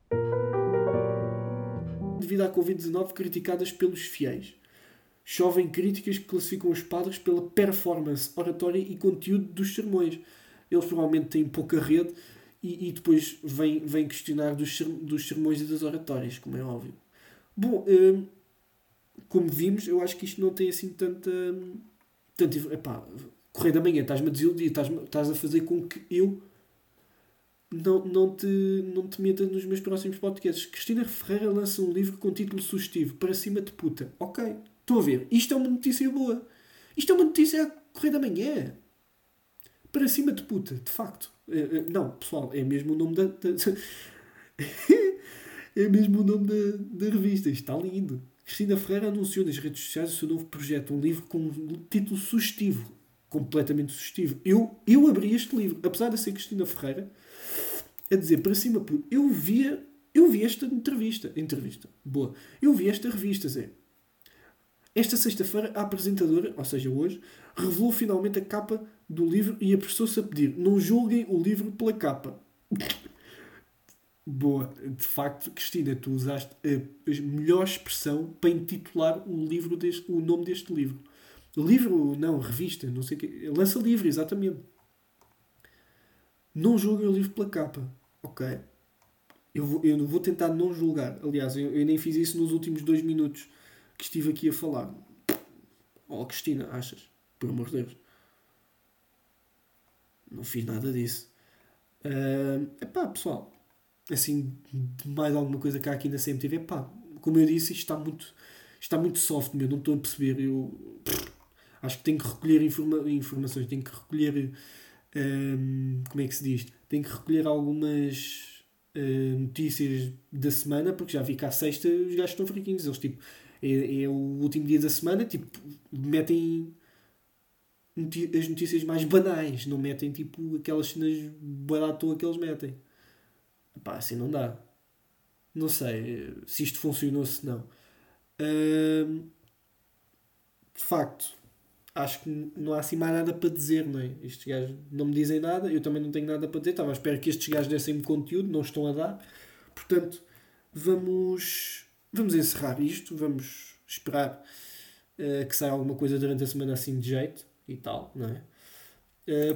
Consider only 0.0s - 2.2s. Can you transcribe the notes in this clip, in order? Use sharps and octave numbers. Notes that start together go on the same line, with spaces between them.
A#2 A#4
B4
B3
G4
F#3
A#4
C#5
A#2 D5
A#2
B3
E2
G3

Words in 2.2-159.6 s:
devido à Covid-19 criticadas pelos fiéis. Chovem críticas que classificam os padres pela performance oratória e conteúdo dos sermões eles provavelmente têm pouca rede e, e depois vêm, vêm questionar dos, dos sermões e das oratórias, como é óbvio. Bom, hum, como vimos, eu acho que isto não tem assim tanta. tanta epá, correio da manhã, estás-me a desiludir, estás, estás a fazer com que eu não, não, te, não te metas nos meus próximos podcasts. Cristina Ferreira lança um livro com título sugestivo, Para cima de puta. Ok, estou a ver. Isto é uma notícia boa. Isto é uma notícia a correr da manhã. Para cima de puta, de facto. Eh, eh, não, pessoal, é mesmo o nome da. da é mesmo o nome da, da revista. Está lindo. Cristina Ferreira anunciou nas redes sociais o seu novo projeto, um livro com um título sugestivo. Completamente sugestivo. Eu, eu abri este livro, apesar de ser Cristina Ferreira, a dizer para cima, eu via, eu vi esta entrevista. Entrevista. Boa. Eu vi esta revista, Zé. Esta sexta-feira, a apresentadora, ou seja, hoje, revelou finalmente a capa do livro e apressou-se a pedir: não julguem o livro pela capa. Boa, de facto, Cristina, tu usaste a, melhor expressão para intitular o livro deste, o nome deste livro. Livro, não, revista, não sei o quê. Lança livro, exatamente. Não julguem o livro pela capa. Ok. Eu vou, eu vou tentar não julgar. Aliás, eu, eu nem fiz isso nos últimos dois minutos que estive aqui a falar. Oh, Cristina, achas? Por amor de Deus. Não fiz nada disso. Uh, epá, pessoal. Assim, mais alguma coisa cá aqui na CMTV. Epá, como eu disse, isto está muito, está muito soft, meu. Não estou a perceber. Eu acho que tenho que recolher informa informações. Tenho que recolher. Um, como é que se diz? Tenho que recolher algumas uh, notícias da semana, porque já vi à sexta os gajos estão friquinhos. Eles, tipo, é, é o último dia da semana, tipo, metem as notícias mais banais, não metem tipo aquelas cenas à toa que eles metem. Pá, assim não dá. Não sei se isto funcionou, se não. de facto, acho que não há assim mais nada para dizer, não é? Estes gajos não me dizem nada, eu também não tenho nada para dizer. Estava à espera que estes gajos dessem-me conteúdo, não estão a dar. Portanto, vamos, vamos encerrar isto, vamos esperar uh, que saia alguma coisa durante a semana assim de jeito e tal, não é? Uh,